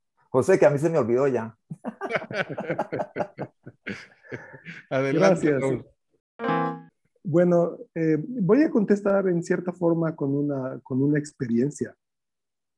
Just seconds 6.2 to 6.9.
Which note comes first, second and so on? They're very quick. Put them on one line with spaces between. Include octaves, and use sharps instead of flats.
A#3 C4 E3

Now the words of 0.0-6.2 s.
José, que a mí se me olvidó ya. Adelante, Gracias.